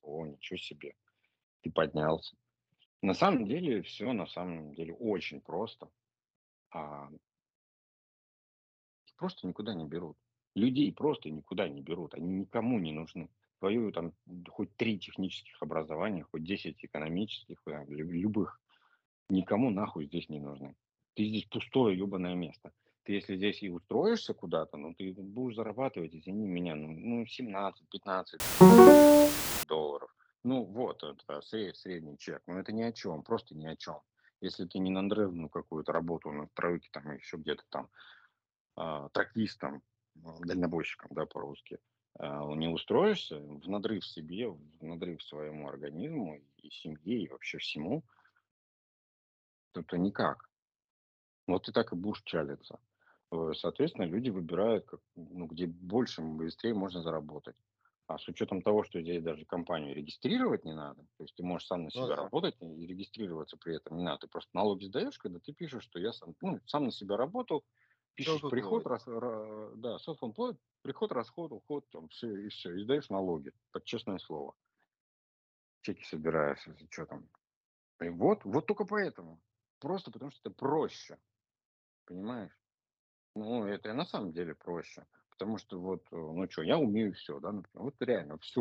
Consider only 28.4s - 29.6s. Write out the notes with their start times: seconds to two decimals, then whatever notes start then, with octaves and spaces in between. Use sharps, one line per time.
28.61 F#3
28.69 A#3
28.78 F#4
28.87 D4